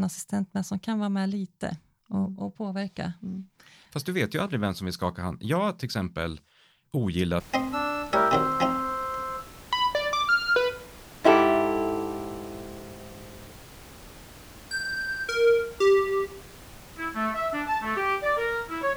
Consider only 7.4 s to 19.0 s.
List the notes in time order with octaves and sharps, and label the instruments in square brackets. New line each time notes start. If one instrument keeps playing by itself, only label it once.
[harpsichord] C4 D#5 C6
[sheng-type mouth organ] D4 E6
[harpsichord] G3 C#5 [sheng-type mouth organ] E4 G4 A#4 [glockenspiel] E6
[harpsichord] C3 D#3 F#3 [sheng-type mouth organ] C5
[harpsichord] F3 C4 D#4
[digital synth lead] B5
D5
D6
F6
B4
[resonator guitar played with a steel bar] G#2 E4 G4 A4
[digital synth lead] G6
A#4
G4
[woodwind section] E4
A3
E5
D4
A5
A3
G4
D5
A#4
E4
C#5